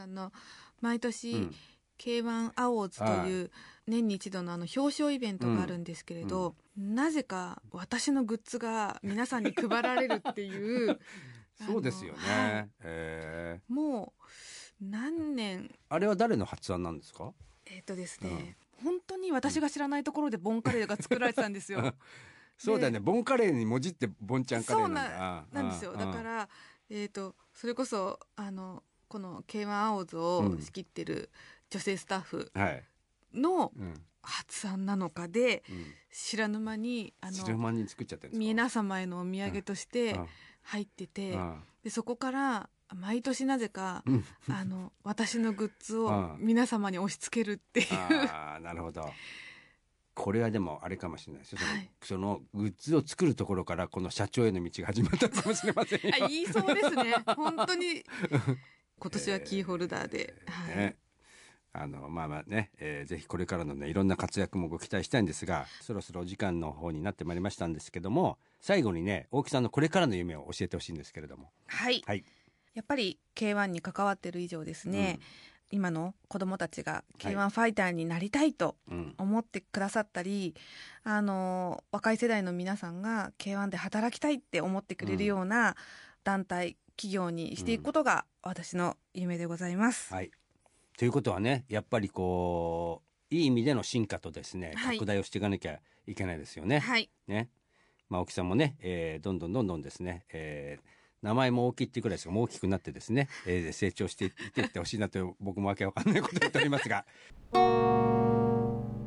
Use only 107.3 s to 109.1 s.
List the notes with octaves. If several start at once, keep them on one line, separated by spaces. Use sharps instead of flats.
C#2 A#2 A#3 F#4